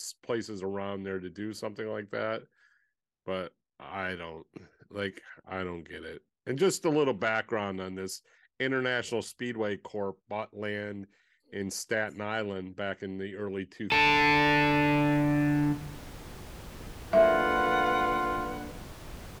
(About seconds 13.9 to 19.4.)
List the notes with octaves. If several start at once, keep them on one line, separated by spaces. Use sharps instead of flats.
D3 A4
F#2 D3 A#3 F4 B4 E5 F#5